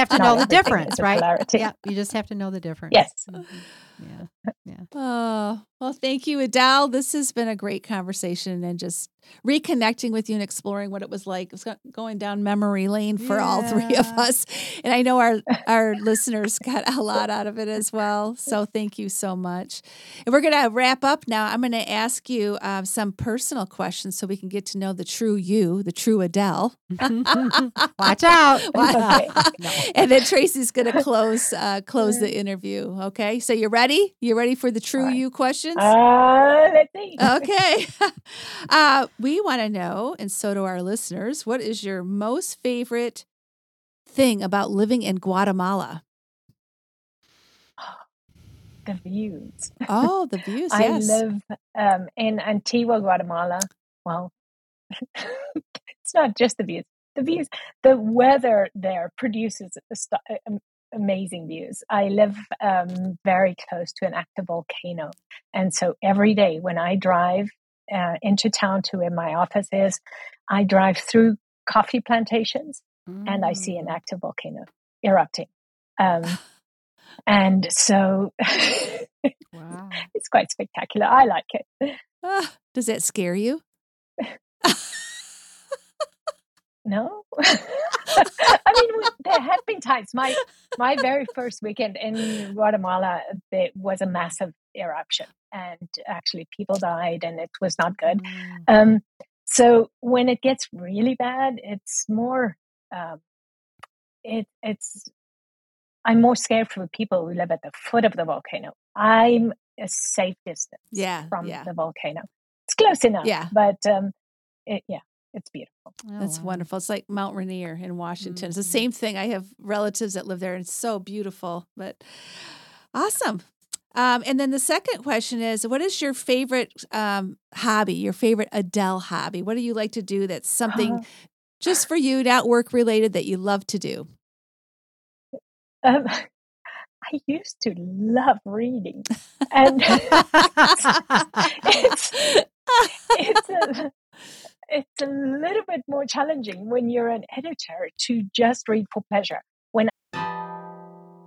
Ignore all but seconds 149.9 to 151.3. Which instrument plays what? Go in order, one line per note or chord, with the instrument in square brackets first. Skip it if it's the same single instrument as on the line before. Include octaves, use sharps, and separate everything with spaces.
[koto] F3 G3 B4 D#5 A5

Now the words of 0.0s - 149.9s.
have to know the difference, right? Polarity. Yeah, you just have to know the difference. Yes. Mm-hmm. Yeah. Yeah. Oh, well, thank you, Adele. This has been a great conversation and just reconnecting with you and exploring what it was like. It was going down memory lane for yeah. all three of us. And I know our, our listeners got a lot out of it as well. So thank you so much. And we're going to wrap up now. I'm going to ask you uh, some personal questions so we can get to know the true you, the true Adele. Watch out. no. And then Tracy's going to close uh, close the interview. Okay. So you're ready? You ready for the true right. you questions? Uh, let's see. Okay. uh, we want to know, and so do our listeners, what is your most favorite thing about living in Guatemala? The views. Oh, the views. I live um, in Antigua, Guatemala. Well, it's not just the views. The views, the weather there produces a, amazing views. I live um, very close to an active volcano. And so every day when I drive uh, into town to where my office is, I drive through coffee plantations mm. and I see an mm. active volcano erupting. Um, and so wow. it's quite spectacular. I like it. Uh, does that scare you? no. I mean, there have been times. My my very first weekend in Guatemala, there was a massive eruption, and actually people died, and it was not good. Mm. Um, so when it gets really bad, it's more. Um, it it's. I'm more scared for the people who live at the foot of the volcano. I'm a safe distance yeah, from yeah. the volcano. It's close enough, yeah. But um, it, yeah, it's beautiful. Oh, That's wow. wonderful. It's like Mount Rainier in Washington. Mm-hmm. It's the mm-hmm. same thing. I have relatives that live there and it's so beautiful, but awesome. Um, and then the second question is what is your favorite um, hobby, your favorite Adele hobby? What do you like to do that's something uh, just for you, not work related, that you love to do? Um, I used to love reading, and it's it's a, it's a little bit more challenging when you're an editor to just read for pleasure. When